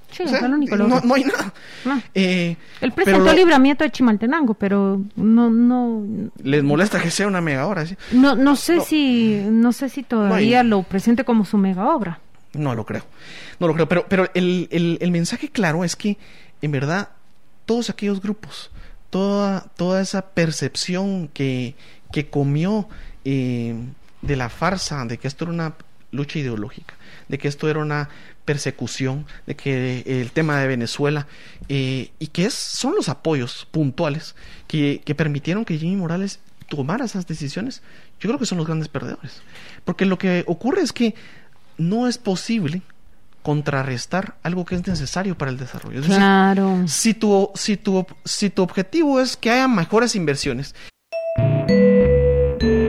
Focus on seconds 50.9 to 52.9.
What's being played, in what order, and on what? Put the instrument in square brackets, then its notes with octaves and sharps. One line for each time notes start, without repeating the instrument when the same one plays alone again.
[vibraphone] E5
[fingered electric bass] A#2 D3
[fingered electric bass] G3 G#3 A#3 [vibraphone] B4
[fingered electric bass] D#1 C#2
[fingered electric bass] C#2 A#3 [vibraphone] A4